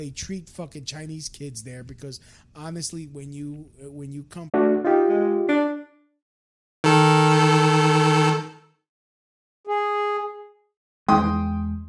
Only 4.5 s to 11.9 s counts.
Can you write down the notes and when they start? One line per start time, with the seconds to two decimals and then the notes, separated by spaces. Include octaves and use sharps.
4.54 A3 D4 F#4
4.85 D#4 F4 G4
5.09 G#3
5.49 D4
6.84 D#3 A4
9.67 G#4
11.08 E2 G#3 G5 C6 D#6